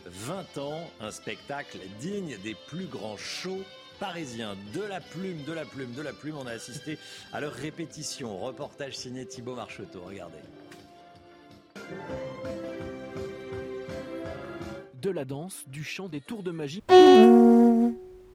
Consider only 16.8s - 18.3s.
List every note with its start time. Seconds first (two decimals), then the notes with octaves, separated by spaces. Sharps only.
16.90 F#4
16.98 D#4
17.07 C#4
17.15 A3
17.24 A#3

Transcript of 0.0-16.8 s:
20 ans un spectacle digne des plus grands shows parisiens. De la plume, de la plume, de la plume. On a assisté à leur répétition. Reportage signé Thibault Marcheteau. Regardez de la danse, du chant, des tours de magie,